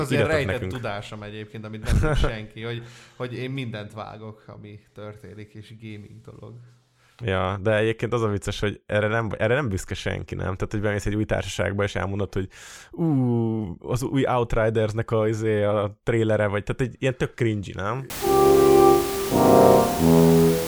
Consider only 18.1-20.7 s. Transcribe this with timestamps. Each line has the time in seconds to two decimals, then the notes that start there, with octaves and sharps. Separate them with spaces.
18.24 C#2 F4 G4
19.31 G#1 G2 C3 A#3 F#4
19.99 E2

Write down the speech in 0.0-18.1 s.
az én írjatok rejtett nekünk. tudásom egyébként, amit nem tud senki, hogy, hogy én mindent vágok, ami történik, és gaming dolog. Ja, de egyébként az a vicces, hogy erre nem, erre nem büszke senki, nem? Tehát, hogy bemész egy új társaságba, és elmondod, hogy ú, az új Outridersnek a, izé, a trailere, vagy tehát egy ilyen tök cringy, nem?